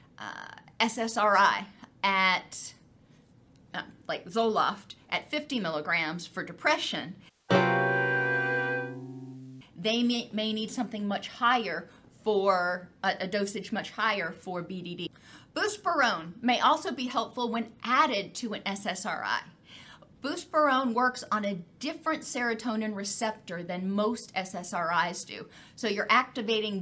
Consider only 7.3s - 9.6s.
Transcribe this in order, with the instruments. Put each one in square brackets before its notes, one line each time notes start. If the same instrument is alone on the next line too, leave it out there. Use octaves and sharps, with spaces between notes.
[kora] C3 C4 C#4 [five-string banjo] F#3 F4 [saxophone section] A#3 B4 [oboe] G5